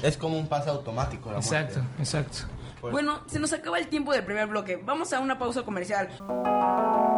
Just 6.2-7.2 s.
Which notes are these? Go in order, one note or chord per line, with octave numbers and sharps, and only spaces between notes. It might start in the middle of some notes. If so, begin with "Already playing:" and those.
Already playing: G3
B2
B2 G#4
F#3
A3
B2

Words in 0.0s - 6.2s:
Es como un pase automático. la Exacto, muerte. exacto. Pues- Bueno, se nos acaba el tiempo del primer bloque. Vamos a una pausa comercial.